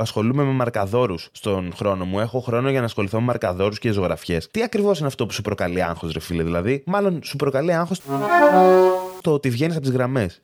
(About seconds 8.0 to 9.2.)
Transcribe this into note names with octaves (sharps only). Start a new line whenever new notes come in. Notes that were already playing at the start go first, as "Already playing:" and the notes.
C#3
G#3
F4
D4
F#3